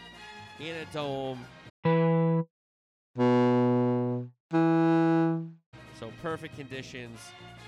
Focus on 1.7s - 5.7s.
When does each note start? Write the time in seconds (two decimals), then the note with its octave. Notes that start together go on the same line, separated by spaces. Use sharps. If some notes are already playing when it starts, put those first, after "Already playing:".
1.85 E3 B4
3.18 B2
4.53 E3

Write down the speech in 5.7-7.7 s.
So perfect conditions.